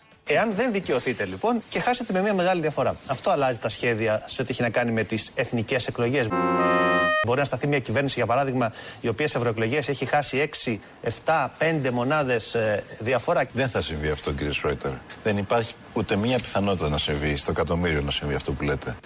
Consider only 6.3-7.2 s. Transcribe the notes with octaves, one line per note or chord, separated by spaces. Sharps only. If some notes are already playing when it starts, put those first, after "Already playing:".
Already playing: F#2 F3 C4
D#5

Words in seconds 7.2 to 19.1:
Μπορεί να σταθεί μια κυβέρνηση, για παράδειγμα, η οποία σε ευρωεκλογές έχει χάσει 6, 7, 5 μονάδες διαφορά. Δεν θα συμβεί αυτό, κύριε Σρόιτερ. Δεν υπάρχει ούτε μία πιθανότητα να συμβεί στο εκατομμύριο να συμβεί αυτό που λέτε.